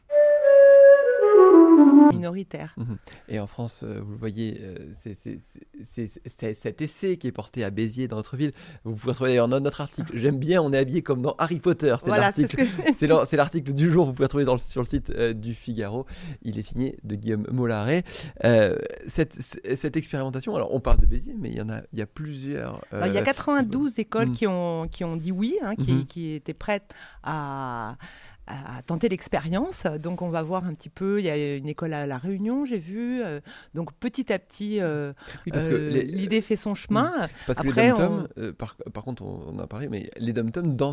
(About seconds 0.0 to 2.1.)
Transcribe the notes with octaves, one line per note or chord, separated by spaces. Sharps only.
D5
C#5
B4
G#4
F#4
E4
E4
D4
C#4
D4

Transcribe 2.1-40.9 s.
minoritaire. Et en France, euh, vous le voyez, euh, c'est cet essai qui est porté à Béziers, dans notre ville. Vous pouvez retrouver d'ailleurs notre, article. J'aime bien, on est habillé comme dans Harry Potter. C'est Voilà, c'est ce l'article. que du jour, vous pouvez retrouver dans le- sur le site euh, du Figaro. Il est signé de Guillaume Mollaret. Cette, cette expérimentation, alors on parle de Béziers, mais il y en a, il y a plusieurs. Alors, il y a euh, 92 écoles Mhm. qui, ont, qui ont dit oui, hein, qui, Mhm. qui étaient prêtes à, à tenter l'expérience. Donc on va voir un petit peu, il y a une école à La Réunion, j'ai vu. euh, donc petit à petit, euh, oui, euh, l'idée fait son chemin. Parce que les dom on- par, par contre, on, a parlé, mais les dom dans,